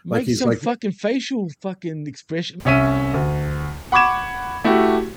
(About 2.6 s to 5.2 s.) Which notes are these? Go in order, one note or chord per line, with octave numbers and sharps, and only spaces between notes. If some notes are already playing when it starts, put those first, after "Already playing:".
C2 C#4 E5 D#7
D2
F#5 B5 C#6 D6 G#6 E7
A3 E4 F#4 G4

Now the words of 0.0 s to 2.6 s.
Like he's some like, fucking facial fucking expression.